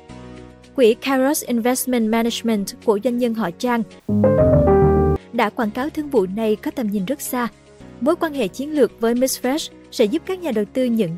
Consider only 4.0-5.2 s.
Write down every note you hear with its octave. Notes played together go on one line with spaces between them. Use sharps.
G#2
D3 C5
F1 D#5
D#2 D5
G3 G4
D#2
D3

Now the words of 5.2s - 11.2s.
đã quảng cáo thương vụ này có tầm nhìn rất xa. Mối quan hệ chiến lược với Miss Fresh sẽ giúp các nhà đầu tư nhận